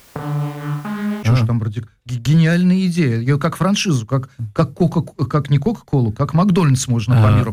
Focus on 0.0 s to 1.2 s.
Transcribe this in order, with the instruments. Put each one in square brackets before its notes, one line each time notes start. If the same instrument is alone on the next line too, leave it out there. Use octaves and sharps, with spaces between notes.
[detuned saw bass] D3
G#3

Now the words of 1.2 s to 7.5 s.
что ж там радик... Гениальная идея. Ее как франшизу, как, как, Кока, как не Кока-Колу, как Макдональдс можно а, по миру